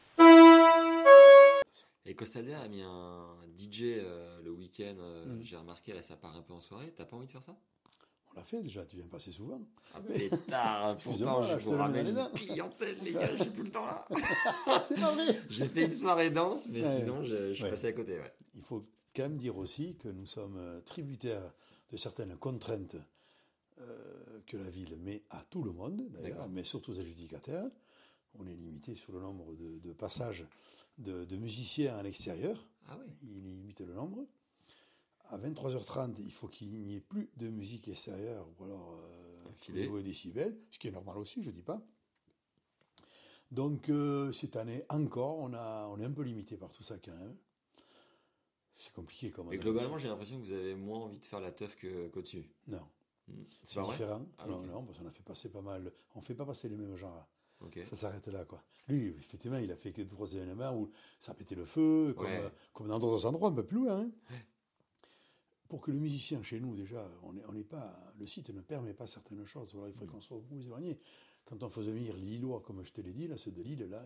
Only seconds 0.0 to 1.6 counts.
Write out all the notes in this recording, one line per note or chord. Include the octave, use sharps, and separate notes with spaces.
E4
C#5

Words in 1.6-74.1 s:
de ça. Et Costaldea a mis un DJ euh, le week-end. euh, Mm. J'ai remarqué, là, ça part un peu en soirée. T'as pas envie de faire ça? On l'a fait déjà, tu viens passer souvent. Ah, pétard Pourtant, je je vous ramène une clientèle, les gars, je suis tout le temps là. c'est pas vrai J'ai fait une soirée danse, mais Ouais. sinon, je, je suis Ouais. passé à côté. Ouais. Il faut quand même dire aussi que nous sommes euh, tributaires de certaines contraintes euh, que la ville met à tout le monde, d'ailleurs, mais surtout aux adjudicataires. On est limité sur le nombre de, de passages de, de musiciens à l'extérieur. Ah oui Il limite le nombre. À 23h30, il faut qu'il n'y ait plus de musique extérieure ou alors euh, au niveau des décibels, ce qui est normal aussi, je ne dis pas. Donc euh, cette année encore, on, a, on est un peu limité par tout ça quand même. C'est compliqué comme Mais globalement, j'ai l'impression que vous avez moins envie de faire la teuf qu'au-dessus. Non, Hmm. c'est différent. Ah, non, non, parce qu'on a fait passer pas mal. On fait pas passer les mêmes genres. Ça s'arrête là, quoi. Lui, effectivement, il a fait trois événements où ça a pété le feu, comme, Ouais. euh, comme dans d'autres endroits un peu plus loin. hein. Pour que le musicien, chez nous, déjà, on n'est on pas, le site ne permet pas certaines choses. Voilà, il Mm. faudrait qu'on soit beaucoup éloigné. Quand on faisait venir Lillois, comme je te l'ai dit, là, ceux de Lille, là,